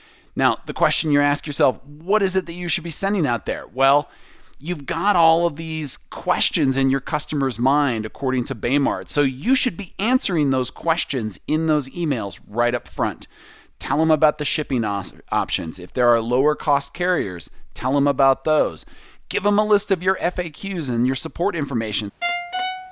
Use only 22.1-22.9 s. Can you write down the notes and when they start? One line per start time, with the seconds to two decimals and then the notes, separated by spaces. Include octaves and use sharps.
22.22 F5
22.53 F#5